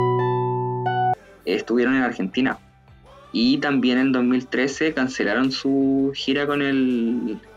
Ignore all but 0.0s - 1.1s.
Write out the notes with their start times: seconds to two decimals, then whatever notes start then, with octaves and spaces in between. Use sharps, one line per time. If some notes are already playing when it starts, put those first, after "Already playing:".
Already playing: B2 F#3 B5
0.19 A5
0.86 F#5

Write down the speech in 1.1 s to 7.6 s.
estuvieron en Argentina. Y también en 2013 cancelaron su gira con el,